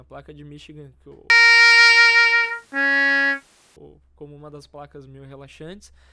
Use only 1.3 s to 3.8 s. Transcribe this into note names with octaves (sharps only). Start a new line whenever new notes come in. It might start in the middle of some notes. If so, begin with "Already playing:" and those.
Already playing: A#4
C#4